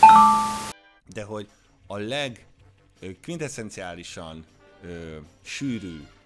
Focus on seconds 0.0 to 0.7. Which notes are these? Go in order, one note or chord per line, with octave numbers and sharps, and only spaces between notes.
A5
E6
D6